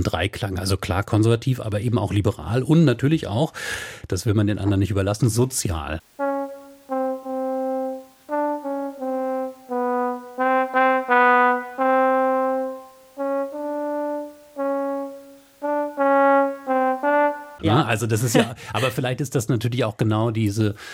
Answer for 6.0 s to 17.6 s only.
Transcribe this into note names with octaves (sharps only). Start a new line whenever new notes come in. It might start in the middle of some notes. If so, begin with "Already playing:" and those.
C#4
C4
C4
D4
C#4
C4
B3
C4
C4
B3
C4
C#4
D4
C#4
D4
C#4
C4
D4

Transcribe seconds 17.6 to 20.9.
Ne? Ja. Ne? Also das ist ja, aber vielleicht ist das natürlich auch genau diese